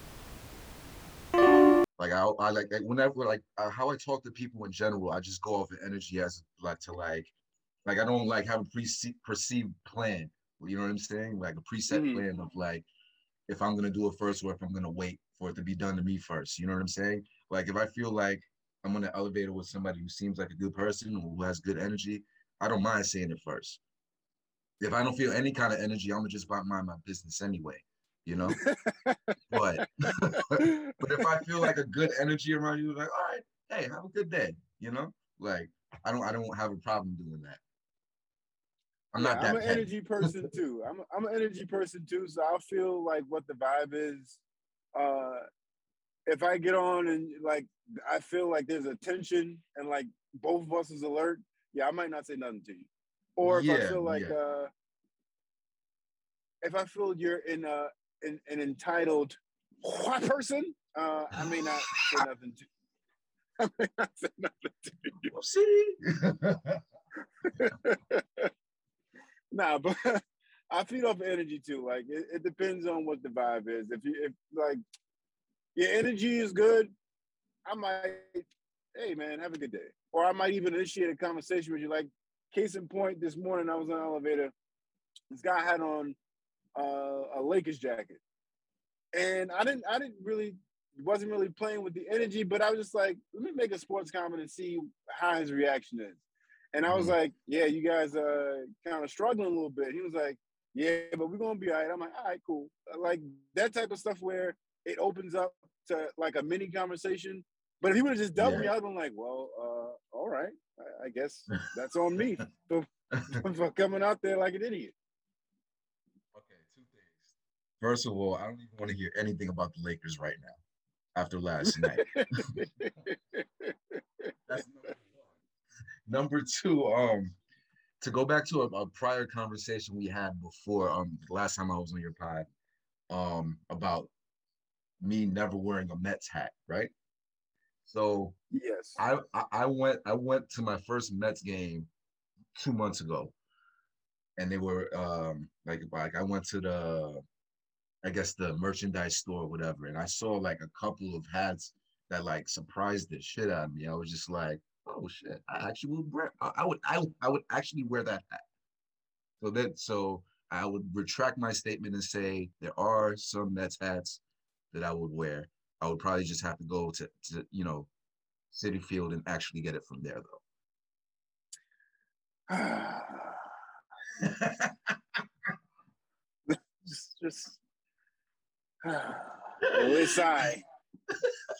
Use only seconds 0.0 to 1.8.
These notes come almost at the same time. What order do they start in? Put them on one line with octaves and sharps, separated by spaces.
F4 D5 F#4 D4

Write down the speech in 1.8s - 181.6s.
Like I, I like, like whenever like uh, how I talk to people in general, I just go off of energy as like to like like I don't like have a pre perceived plan. You know what I'm saying? Like a preset mm-hmm. plan of like if I'm gonna do it first or if I'm gonna wait for it to be done to me first. You know what I'm saying? Like if I feel like I'm on the elevator with somebody who seems like a good person or who has good energy, I don't mind saying it first. If I don't feel any kind of energy, I'm gonna just mind my business anyway. You know, but but if I feel like a good energy around you, like all right, hey, have a good day. You know, like I don't I don't have a problem doing that. I'm yeah, not I'm an petty. energy person too. I'm a, I'm an energy person too. So I feel like what the vibe is. Uh, if I get on and like I feel like there's a tension and like both of us is alert, yeah, I might not say nothing to you. Or if yeah, I feel like yeah. uh, if I feel you're in a in, an entitled white person, uh, I may not say nothing to. I may not say nothing to you. See. nah, but I feed off energy too. Like it, it, depends on what the vibe is. If you if like your energy is good, I might, hey man, have a good day. Or I might even initiate a conversation with you. Like, case in point, this morning I was on an elevator. This guy had on uh, a Lakers jacket, and I didn't, I didn't really, wasn't really playing with the energy, but I was just like, let me make a sports comment and see how his reaction is. And I was mm-hmm. like, yeah, you guys are kind of struggling a little bit. He was like, yeah, but we're gonna be all right. I'm like, all right, cool. Like that type of stuff where it opens up to like a mini conversation. But if he would have just dubbed yeah. me, I'd been like, well, uh, all right, I, I guess that's on me for, for coming out there like an idiot. Okay, two things. First of all, I don't even want to hear anything about the Lakers right now after last night. that's number one. Number two, um, to go back to a, a, prior conversation we had before, um, last time I was on your pod, um, about me never wearing a Mets hat, right? So yes, I, I went I went to my first Mets game two months ago, and they were um like like I went to the I guess the merchandise store or whatever, and I saw like a couple of hats that like surprised the shit out of me. I was just like, oh shit, I actually would wear, I would, I, I would actually wear that hat. So that, so I would retract my statement and say there are some Mets hats that I would wear. I would probably just have to go to, to you know, Citi Field and actually get it from there though. just, just, Lisai.